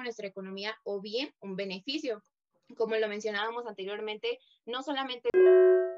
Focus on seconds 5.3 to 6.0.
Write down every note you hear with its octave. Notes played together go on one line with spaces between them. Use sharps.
F#4
C#5
E5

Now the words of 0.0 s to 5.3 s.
nuestra economía o bien un beneficio como lo mencionábamos anteriormente, no solamente